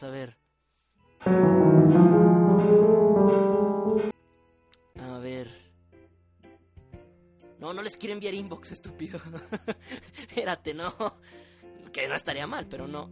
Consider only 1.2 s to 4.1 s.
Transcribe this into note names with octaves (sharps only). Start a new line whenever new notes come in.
F#3
E3
D#3
E3
F3
G#3
G3
G#3
G#3
A3
G#3
G3
G#3
A3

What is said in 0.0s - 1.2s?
A ver.